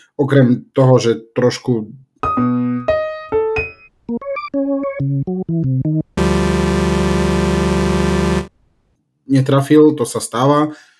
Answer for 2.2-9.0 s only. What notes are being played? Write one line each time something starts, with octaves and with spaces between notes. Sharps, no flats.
D#6
B2
D#5
A4
D#7
A#3
C#5
D6
C#4
C#5
C#3
F#3
E3
C3
D#3
D2 F3 G3